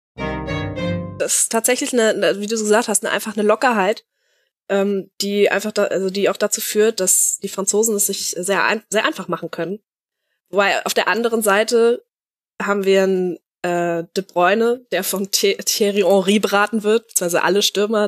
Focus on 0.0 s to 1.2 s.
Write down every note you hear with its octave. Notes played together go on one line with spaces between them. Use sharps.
C2 C3 D#3 A#4
G#1 G2 D#3 C#5
G1 G2 F3 C5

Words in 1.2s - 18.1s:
Das ist tatsächlich eine, wie du gesagt hast, eine, einfach eine Lockerheit, ähm, die einfach da, also die auch dazu führt, dass die Franzosen es sich sehr, ein, sehr einfach machen können. Wobei auf der anderen Seite haben wir einen äh, De Bruyne, der von Thierry Henry beraten wird, beziehungsweise alle Stürmer